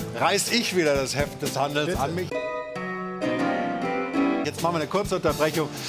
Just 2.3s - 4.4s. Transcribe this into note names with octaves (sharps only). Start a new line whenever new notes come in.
B4 D#5
F#3
B2 C#4 D#4 C5 D#5
F3 G3 A#3 B3 C#4
C4 G4 B4
G3 B3 C#4 E4